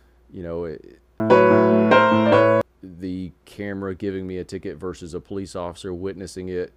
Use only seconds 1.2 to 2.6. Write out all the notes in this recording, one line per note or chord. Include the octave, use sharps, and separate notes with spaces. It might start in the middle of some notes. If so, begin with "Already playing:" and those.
Already playing: A2
F#3 B4 C#5
A2
A3
A3 A#4 C5
A2
D5
A2 B4 C#5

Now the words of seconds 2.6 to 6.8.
the camera giving me a ticket versus a police officer witnessing it.